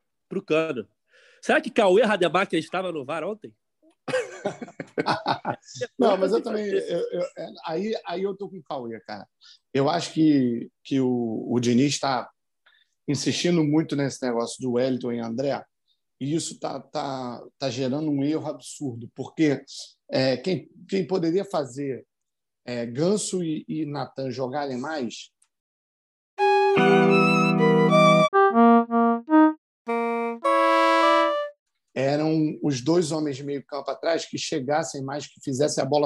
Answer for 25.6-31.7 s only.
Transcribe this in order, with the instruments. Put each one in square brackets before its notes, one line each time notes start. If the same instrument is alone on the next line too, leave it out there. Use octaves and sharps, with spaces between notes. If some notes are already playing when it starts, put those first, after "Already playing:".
[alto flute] G4 [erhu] G#5
[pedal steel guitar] E3 G3 B3 [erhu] F#5
[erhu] E6
[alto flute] A#4 [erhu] B5
[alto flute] D#5 [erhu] D6
[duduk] G4
A#3
A#3
D#4
[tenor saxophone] A#3
[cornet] E4 [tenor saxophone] C#5
[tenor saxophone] D5